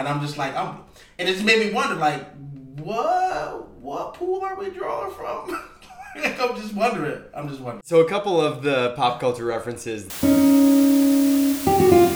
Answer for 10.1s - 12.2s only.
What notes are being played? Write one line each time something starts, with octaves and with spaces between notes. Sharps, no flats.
C#4 D#4
G4
F#4
F4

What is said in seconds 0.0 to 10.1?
and I'm just like, I'm, and it just made me wonder, like, what what pool are we drawing from? I'm just wondering. I'm just wondering. So a couple of the pop culture references